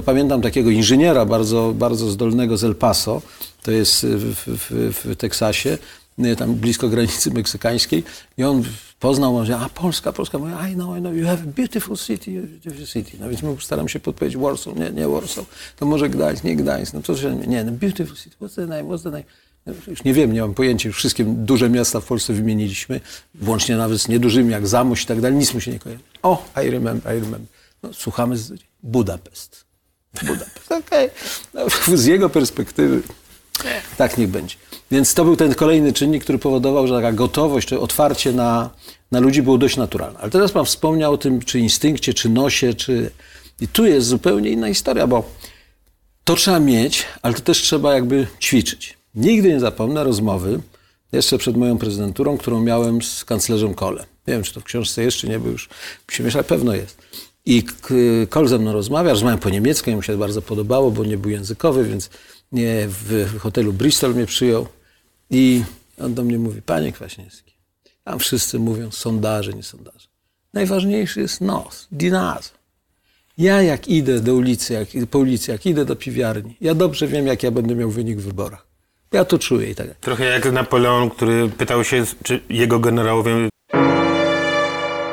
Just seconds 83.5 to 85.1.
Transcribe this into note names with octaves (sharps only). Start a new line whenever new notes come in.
F#2 C#3 E3 D5